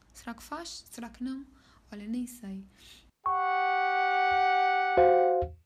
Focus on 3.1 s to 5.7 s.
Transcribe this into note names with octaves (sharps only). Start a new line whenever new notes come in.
G4 F#5 C#6
F#4 C5 F5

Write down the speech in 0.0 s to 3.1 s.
Será que faz? Será que não? Olha, nem sei.